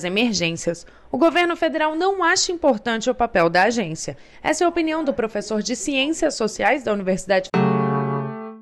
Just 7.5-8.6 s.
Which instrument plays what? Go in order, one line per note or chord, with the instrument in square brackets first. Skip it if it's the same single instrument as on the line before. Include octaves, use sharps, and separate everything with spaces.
[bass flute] C#3 [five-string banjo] F#3 [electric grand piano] A3 G4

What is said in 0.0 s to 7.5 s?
emergências. O governo federal não acha importante o papel da agência. Essa é a opinião do professor de Ciências Sociais da Universidade